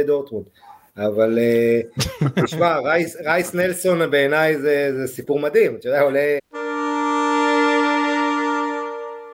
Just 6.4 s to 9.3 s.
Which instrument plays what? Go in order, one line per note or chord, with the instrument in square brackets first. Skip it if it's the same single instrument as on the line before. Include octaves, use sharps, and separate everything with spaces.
[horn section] D4 A#4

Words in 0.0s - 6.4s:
דורטמונד. אבל אה, תשמע, רייס- רייס נלסון בעיניי זה זה סיפור מדהים, אתה יודע, עולה...